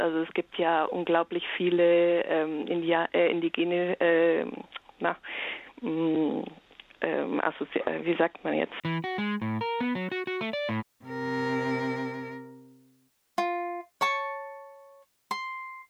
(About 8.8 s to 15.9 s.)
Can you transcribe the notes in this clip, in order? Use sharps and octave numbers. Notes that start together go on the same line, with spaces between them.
E3
F#4
G#3
A2
A#4
B3
F#3
F#4
F#4
A3
D5
A2
C3 A#4
F4
C#5 A5 C#6
C6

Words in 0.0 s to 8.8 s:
Also es gibt ja unglaublich viele ähm, India äh, indigene äh, na, mh, ähm, äh, wie sagt man jetzt?